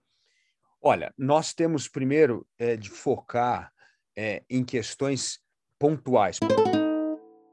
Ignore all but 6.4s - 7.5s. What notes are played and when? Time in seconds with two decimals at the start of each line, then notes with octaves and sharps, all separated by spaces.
6.42 E4
6.50 C5
6.57 A4
6.65 F#4
6.73 D#4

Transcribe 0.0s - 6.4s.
Olha, nós temos primeiro é, de focar é, em questões pontuais.